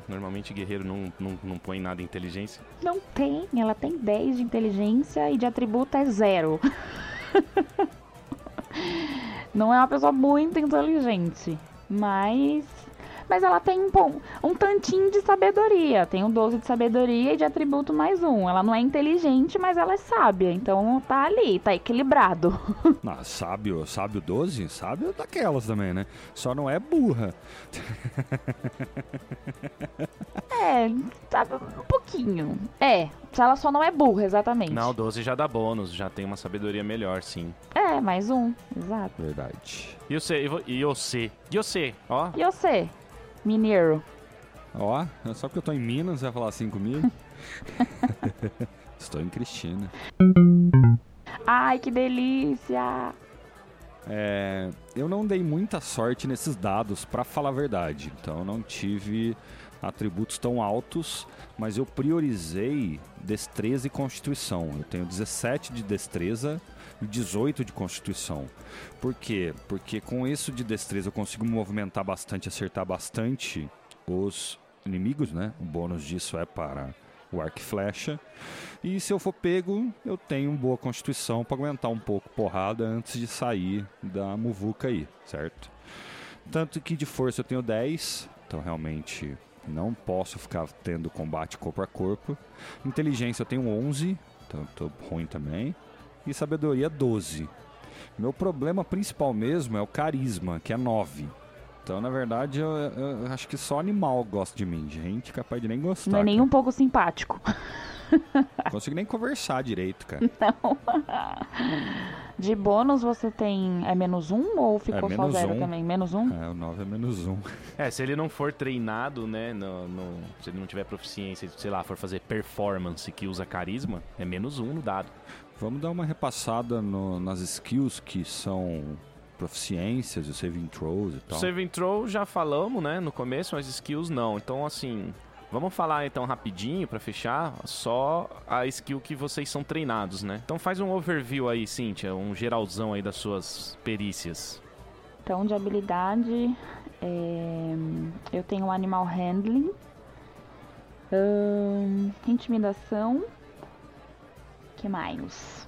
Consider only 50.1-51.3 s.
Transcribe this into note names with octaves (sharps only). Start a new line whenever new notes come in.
F#3
F3
C3
A#2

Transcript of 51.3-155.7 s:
Ai, que delícia! É, eu não dei muita sorte nesses dados, pra falar a verdade. Então eu não tive atributos tão altos, mas eu priorizei destreza e constituição. Eu tenho 17 de destreza e 18 de constituição. Por quê? Porque com isso de destreza eu consigo movimentar bastante, acertar bastante os inimigos, né? O bônus disso é para o arco e flecha. E se eu for pego, eu tenho boa constituição para aguentar um pouco porrada antes de sair da muvuca aí, certo? Tanto que de força eu tenho 10, então realmente não posso ficar tendo combate corpo a corpo. Inteligência eu tenho 11, então eu tô ruim também. E sabedoria 12. Meu problema principal mesmo é o carisma, que é 9. Então, na verdade, eu, eu acho que só animal gosta de mim. Gente capaz de nem gostar. Não é nem cara. um pouco simpático. Não consigo nem conversar direito, cara. De bônus você tem. É menos um ou ficou É só menos zero um. também? Menos um? É, o 9 é menos 1. É, se ele não for treinado, né, no, no- se ele não tiver proficiência, sei lá, for fazer performance que usa carisma, é menos um no dado. Vamos dar uma repassada no- nas skills que são proficiências, o saving throws e tal. Saving throw já falamos, né, no começo, mas skills não. Então, assim, vamos falar então rapidinho pra fechar, só a skill que vocês são treinados, né? Então faz um overview aí, Cíntia, um geralzão aí das suas perícias. Então, de habilidade, é, eu tenho Animal Handling, ahn, Intimidação, que mais?